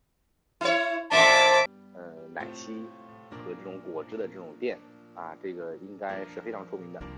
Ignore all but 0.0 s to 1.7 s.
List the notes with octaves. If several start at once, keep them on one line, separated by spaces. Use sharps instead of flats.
E4 C#5
F2 A#2 D4 E5 A5 D6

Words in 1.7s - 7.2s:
呃奶昔和这种果汁的这种店啊，这个应该是非常出名的。